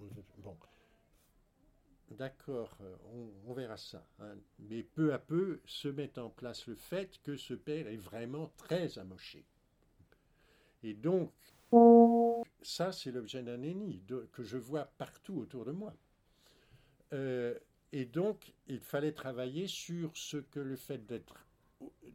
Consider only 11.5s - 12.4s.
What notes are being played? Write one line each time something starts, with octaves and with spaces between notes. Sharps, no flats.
A#3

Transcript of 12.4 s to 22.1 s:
ça, c'est l'objet d'un ennemi que je vois partout autour de moi. Euh, et donc, il fallait travailler sur ce que le fait d'être